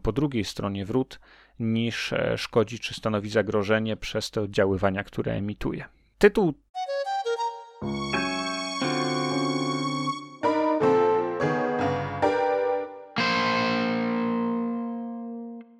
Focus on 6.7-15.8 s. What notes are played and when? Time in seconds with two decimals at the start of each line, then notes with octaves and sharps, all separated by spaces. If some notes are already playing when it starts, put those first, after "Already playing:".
6.75 F#5
6.87 C#5
7.05 G5
7.25 A#4
7.37 A#5
7.82 C#2 C#6
8.13 F#3 C#4 E5 G#5 G6
8.82 D3 C4 F4 F#4
9.31 C#4
10.43 D4 D#4 A#4 B5
10.80 A#2 F3 C4 A4
11.40 D#3 B3 G#4 C#5
11.79 G1 C#3
12.22 D4 G4 A#4 B4
13.18 A#3 C5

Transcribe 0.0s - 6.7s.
po drugiej stronie wrót, niż e, szkodzi czy stanowi zagrożenie przez te oddziaływania, które emituje. Tytuł